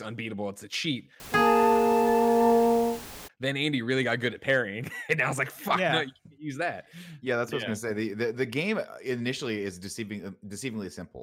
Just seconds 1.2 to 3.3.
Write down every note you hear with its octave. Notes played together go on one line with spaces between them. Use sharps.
A#3 G#4 A5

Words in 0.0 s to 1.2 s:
unbeatable, it's a cheat.